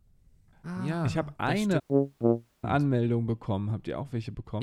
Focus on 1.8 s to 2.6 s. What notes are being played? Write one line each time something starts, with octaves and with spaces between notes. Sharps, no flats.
C#3
A#2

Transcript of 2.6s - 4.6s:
Anmeldung bekommen. Habt ihr auch welche bekommen?